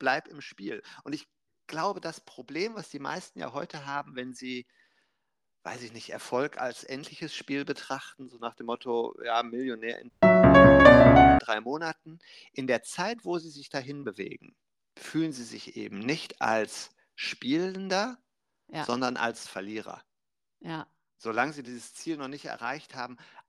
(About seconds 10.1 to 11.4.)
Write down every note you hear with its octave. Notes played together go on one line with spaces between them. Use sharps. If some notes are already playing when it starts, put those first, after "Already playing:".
F#3 E5
C#2
C#5
C#2
C#5
B2 D5
E5
C#2
F#5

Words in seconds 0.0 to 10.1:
Bleib im Spiel. Und ich glaube, das Problem, was die meisten ja heute haben, wenn sie, weiß ich nicht, Erfolg als endliches Spiel betrachten, so nach dem Motto, ja, Millionär in